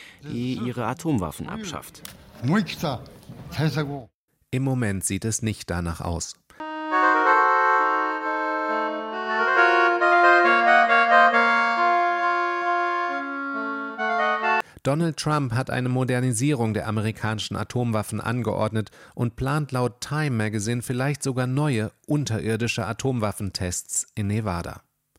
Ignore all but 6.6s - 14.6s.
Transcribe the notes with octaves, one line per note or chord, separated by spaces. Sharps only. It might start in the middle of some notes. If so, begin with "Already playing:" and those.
Already playing: D#4
F#4 C#5
C5
A#4
A4 C5
F#4
D#4
D#4
A3
F#4
A4
A#4
C5
F4 A#4 C#5
F4 D#5
F5
C5 D#5
A#3 C#5 F5
D#5 F#5
A#3 C#5 F5
C5 D#5
A#3 C#5 F5
F4
F4
F4
C#4
A3
A3 F#5
F5
D#5 F#5
F#4 F5 A5